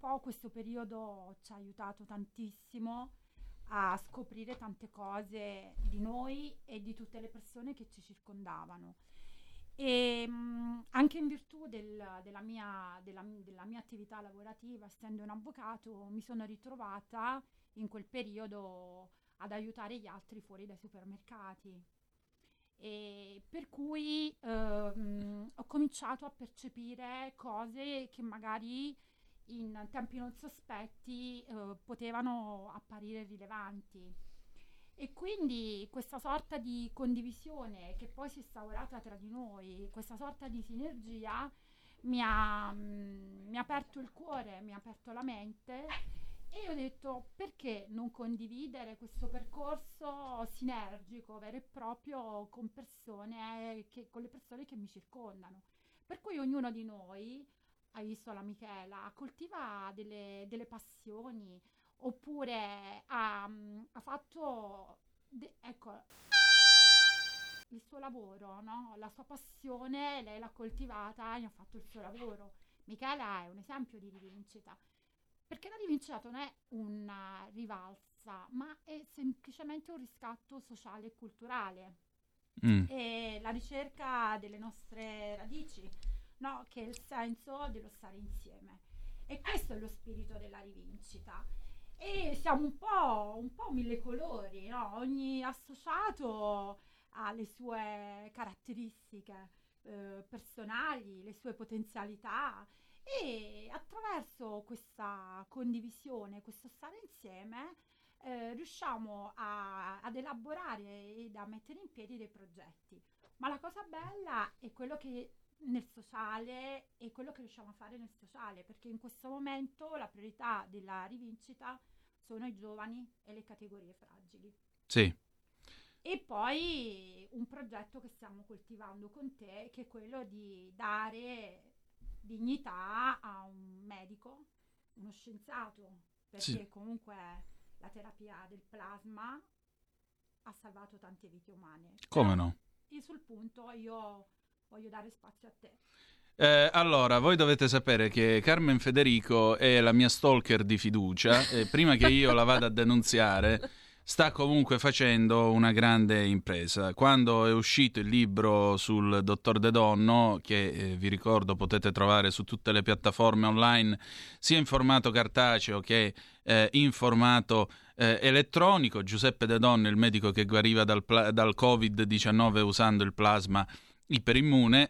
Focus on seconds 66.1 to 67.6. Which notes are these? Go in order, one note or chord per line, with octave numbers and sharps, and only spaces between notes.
G5